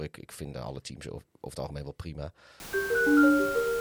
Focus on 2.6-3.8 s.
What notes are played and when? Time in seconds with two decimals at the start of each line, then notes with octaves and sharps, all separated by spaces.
2.73 G4 G6
2.90 A#4 F#6
3.06 D4
3.17 F6
3.23 C#5
3.39 G4
3.55 A#4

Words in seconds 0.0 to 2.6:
Ik, ik vind alle teams over, over het algemeen wel prima.